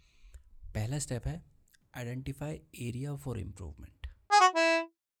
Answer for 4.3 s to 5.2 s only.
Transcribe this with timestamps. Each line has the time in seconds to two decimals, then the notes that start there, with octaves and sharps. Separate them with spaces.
4.32 G#4
4.40 F#4
4.56 E4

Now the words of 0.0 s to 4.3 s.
पहला स्टेप है आइडेंटिफाई एरिया फॉर इम्प्रूवमेंट